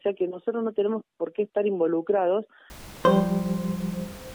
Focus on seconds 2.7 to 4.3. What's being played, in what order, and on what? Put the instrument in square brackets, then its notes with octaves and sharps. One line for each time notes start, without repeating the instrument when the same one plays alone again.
[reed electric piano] F3 G3 [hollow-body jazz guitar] C5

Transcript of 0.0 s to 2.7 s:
sea que nosotros no tenemos por qué estar involucrados,